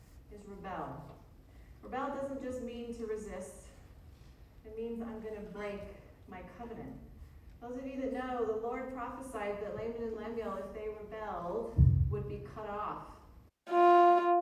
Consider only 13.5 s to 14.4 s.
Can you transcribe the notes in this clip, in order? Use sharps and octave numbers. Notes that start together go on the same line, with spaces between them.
F4